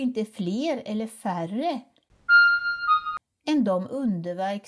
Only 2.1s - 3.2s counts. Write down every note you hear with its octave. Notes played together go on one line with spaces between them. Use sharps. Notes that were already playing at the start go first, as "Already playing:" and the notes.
F6
D#6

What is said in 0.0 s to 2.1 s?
inte fler eller färre